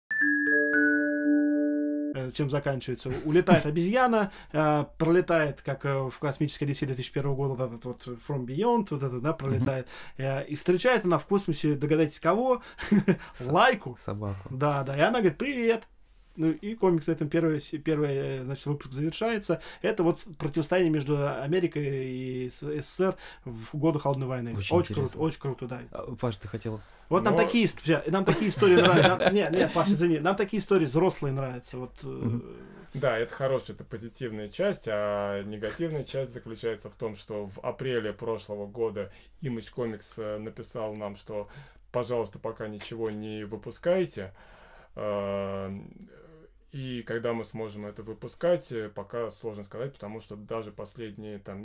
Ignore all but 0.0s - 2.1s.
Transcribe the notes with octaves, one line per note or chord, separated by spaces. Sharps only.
A6
D4 G#6
A4 D5 G#6
D4 F#6
A4 D5
D4
A4 D5